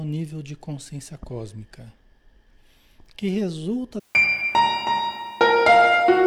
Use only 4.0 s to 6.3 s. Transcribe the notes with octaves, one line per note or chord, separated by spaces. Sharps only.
D7
A#5
A#5
A#4
F5
F#4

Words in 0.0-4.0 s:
nível de consciência cósmica, que resulta